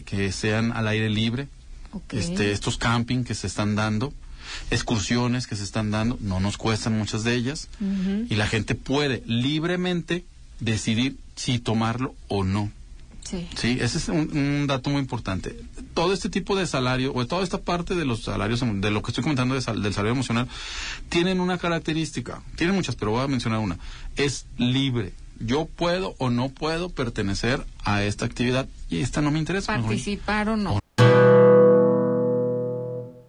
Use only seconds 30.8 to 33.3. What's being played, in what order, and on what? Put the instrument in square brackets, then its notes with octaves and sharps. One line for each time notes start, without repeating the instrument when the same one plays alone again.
[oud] B2 E3 G3